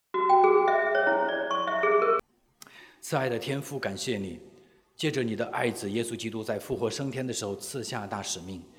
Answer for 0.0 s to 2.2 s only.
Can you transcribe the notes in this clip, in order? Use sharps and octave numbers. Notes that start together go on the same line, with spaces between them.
F#4
G5
G#4
E5
C#5
E4
D5
C#6
E5
G#4
A#4